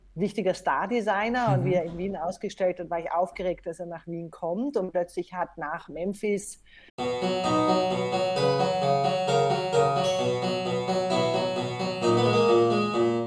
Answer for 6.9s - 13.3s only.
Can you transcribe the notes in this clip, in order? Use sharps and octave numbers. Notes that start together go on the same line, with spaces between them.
B2
F#3
B2 D#4
F#3
B2
F#3
C#3 B4
F#3
C#3
F#3
C#3 A#4
F#3
C#3 A#4
F#3
C#5
B2
F#3
B2
F#3
B2 E4
F#3
B2
F#3
A#2 D#4
B3
G#3
A#3
A#2
G#3
A#2